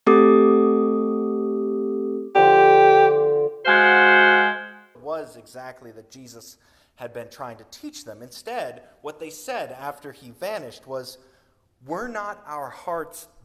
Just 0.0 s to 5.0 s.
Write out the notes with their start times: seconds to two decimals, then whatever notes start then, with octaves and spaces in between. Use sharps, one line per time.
0.06 A3 C4 G4 A4 D6 D#6
2.35 D3 F3 G4
3.66 G#3 F#4 C5 F5 F#5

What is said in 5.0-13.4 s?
was exactly that Jesus had been trying to teach them. Instead, what they said after he vanished was, Were not our hearts